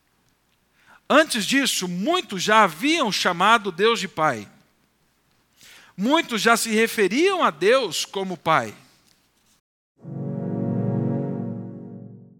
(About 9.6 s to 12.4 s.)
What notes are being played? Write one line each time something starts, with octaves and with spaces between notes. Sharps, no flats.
A#2 C#3 E3 F#3 G3 A#3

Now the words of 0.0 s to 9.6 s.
Antes disso, muitos já haviam chamado Deus de Pai. Muitos já se referiam a Deus como Pai.